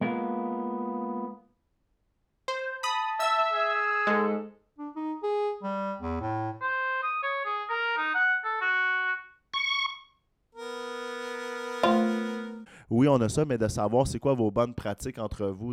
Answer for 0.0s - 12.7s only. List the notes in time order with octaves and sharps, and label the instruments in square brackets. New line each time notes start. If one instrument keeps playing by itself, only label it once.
[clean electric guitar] G#3 A#3 B3 F4
[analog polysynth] C5
[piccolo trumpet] A5 [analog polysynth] B5 D#6
[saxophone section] E5 [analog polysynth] E6
[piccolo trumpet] G#4
[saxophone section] G#2 A4 [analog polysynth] G#3
[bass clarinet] D4
D#4
G#4
G3
E2
A2
[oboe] C5
D#6
C#5
G#4
A#4
D#4
F#5
A4
F#4
[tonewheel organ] C#6
[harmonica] B3 A#4
[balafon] A3 C5 [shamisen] F4